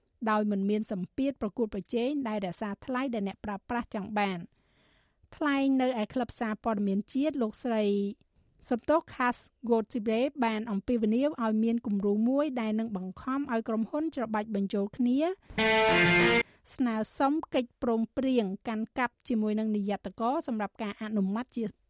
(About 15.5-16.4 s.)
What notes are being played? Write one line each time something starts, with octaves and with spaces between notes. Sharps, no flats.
A3
F3
F3
A#3